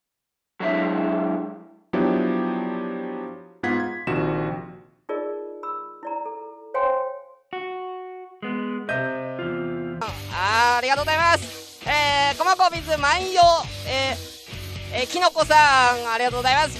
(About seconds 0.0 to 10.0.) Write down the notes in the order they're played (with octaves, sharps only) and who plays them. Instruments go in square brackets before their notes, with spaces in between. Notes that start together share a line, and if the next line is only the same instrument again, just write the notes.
[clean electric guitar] F#3 G#3 D4 E4 E5
[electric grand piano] F3 F#3 B3 D4 E4 G4
G#2 B3 F4 F#5 G#6 B6
G#6
A#1 C3 D#3 F3 F#4 E7
[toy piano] D#4 F4 G#4 A#4 D5 D#5
B5 E6
E4 D5 A#5
A4
C5 C#5 F5 G5 G#5 C6
[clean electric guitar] F#4
G#3 B3
[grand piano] C3 E5 G6 [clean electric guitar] D#5
[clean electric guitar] E2 F4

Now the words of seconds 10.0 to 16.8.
あ、ありがとうございます。えー、コマコビズ万葉、えー、えー、きのこさん、ありがとうございます。